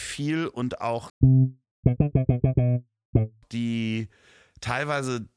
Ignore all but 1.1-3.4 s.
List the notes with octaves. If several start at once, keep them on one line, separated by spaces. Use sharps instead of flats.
C3
B2
D3
C3
B2
C3
B2
A2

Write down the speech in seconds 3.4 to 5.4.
die teilweise,